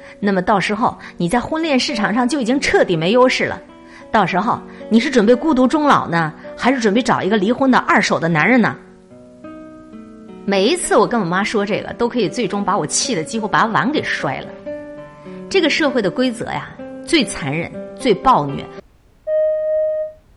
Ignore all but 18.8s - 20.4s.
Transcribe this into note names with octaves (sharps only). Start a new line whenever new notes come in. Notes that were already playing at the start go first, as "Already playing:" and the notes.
D#5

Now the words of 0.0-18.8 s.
那么到时候你在婚恋市场上就已经彻底没优势了。到时候你是准备孤独终老呢，还是准备找一个离婚的二手的男人呢？”每一次我跟我妈说这个，都可以最终把我气的几乎把碗给摔了。这个社会的规则呀，最残忍。最暴虐、